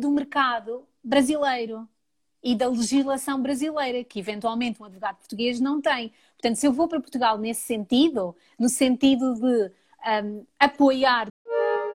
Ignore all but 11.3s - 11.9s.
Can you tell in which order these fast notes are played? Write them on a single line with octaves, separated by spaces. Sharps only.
A#4 D5 G#4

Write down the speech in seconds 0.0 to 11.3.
do mercado brasileiro e da legislação brasileira, que eventualmente um advogado português não tem. Portanto, se eu vou para Portugal nesse sentido, no sentido de um, apoiar